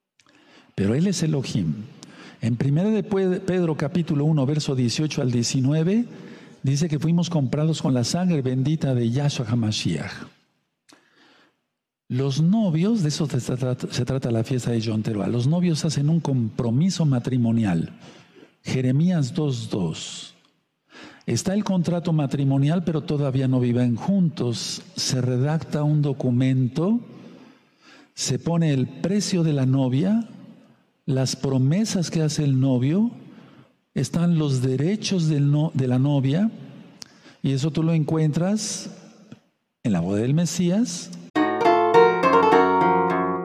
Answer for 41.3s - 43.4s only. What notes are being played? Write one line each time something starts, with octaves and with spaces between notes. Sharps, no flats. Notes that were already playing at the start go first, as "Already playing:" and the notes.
A2 D#4 F#4
A#4
A2 F4 A4
F3 F#4 A#4
F#2 C5
A#4
A4
F#2 F#4 A#4
F3
F#2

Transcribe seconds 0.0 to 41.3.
Pero él es Elohim. En 1 de Pedro capítulo 1, verso 18 al 19, dice que fuimos comprados con la sangre bendita de Yahshua HaMashiach. Los novios, de eso se trata, la fiesta de John Teruah, los novios hacen un compromiso matrimonial. Jeremías 2.2. Está el contrato matrimonial, pero todavía no viven juntos. Se redacta un documento, se pone el precio de la novia, las promesas que hace el novio, están los derechos de la novia, y eso tú lo encuentras en la boda del Mesías,